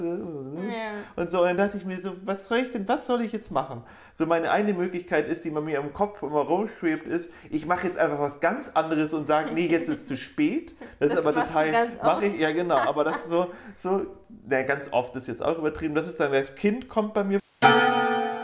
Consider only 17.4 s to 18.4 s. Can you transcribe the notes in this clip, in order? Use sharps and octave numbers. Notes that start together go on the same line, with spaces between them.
A#3 B3 A4 G5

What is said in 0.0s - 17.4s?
Ja. Und so, und dann dachte ich mir so, was soll ich denn, was soll ich jetzt machen? So, meine eine Möglichkeit ist, die bei mir im Kopf immer rumschwebt, ist, ich mache jetzt einfach was ganz anderes und sage, nee, jetzt ist zu spät. Das, das ist aber total, mache ich, ja genau, aber das ist so, so, na, ganz oft ist jetzt auch übertrieben, das ist dann, das Kind kommt bei mir